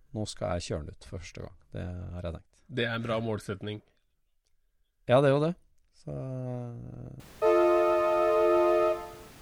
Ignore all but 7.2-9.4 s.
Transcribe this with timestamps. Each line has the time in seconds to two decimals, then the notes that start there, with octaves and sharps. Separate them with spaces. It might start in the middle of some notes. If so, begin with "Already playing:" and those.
7.42 F4 A4 D#5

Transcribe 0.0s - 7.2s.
Nå skal jeg kjøre den ut første gang. Det har jeg tenkt. Det er en bra målsetning. Ja, det er jo det. Så